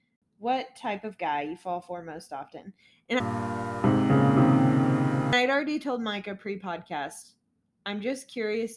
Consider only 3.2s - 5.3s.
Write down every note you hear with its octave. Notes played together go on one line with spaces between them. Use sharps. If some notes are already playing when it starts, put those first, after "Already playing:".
Already playing: G2 A#2
G#2 C3
A#2 C#3
C3 D#3